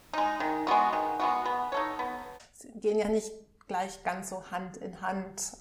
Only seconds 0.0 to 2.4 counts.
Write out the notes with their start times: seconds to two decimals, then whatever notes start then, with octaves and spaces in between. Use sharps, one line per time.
0.13 G#3 D#4
0.40 D#3
0.67 G#3 B3 F#4
0.93 D#3
1.20 G#3 B3 F#4
1.45 B3
1.72 D#4 A4 C#5
1.99 B3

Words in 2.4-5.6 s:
gehen ja nicht gleich ganz so Hand in Hand.